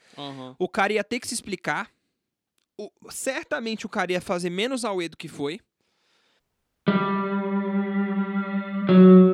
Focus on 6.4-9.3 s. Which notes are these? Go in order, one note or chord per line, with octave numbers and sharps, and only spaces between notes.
G3
F#3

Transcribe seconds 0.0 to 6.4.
Aham. O cara ia ter que se explicar. O- certamente o cara ia fazer menos auê do que foi.